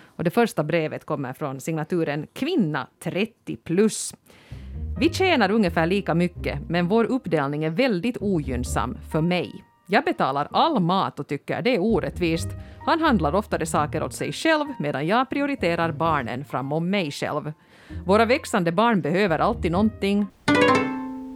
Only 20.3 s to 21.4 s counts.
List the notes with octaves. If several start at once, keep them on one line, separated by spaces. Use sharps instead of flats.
D4
B4
C#5
C4
A4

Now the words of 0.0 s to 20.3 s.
Och det första brevet kommer från signaturen Kvinna 30 plus. Vi tjänar ungefär lika mycket, men vår uppdelning är väldigt ogynnsam för mig. Jag betalar all mat och tycker det är orättvist. Han handlar oftare saker åt sig själv medan jag prioriterar barnen framom mig själv. Våra växande barn behöver alltid någonting.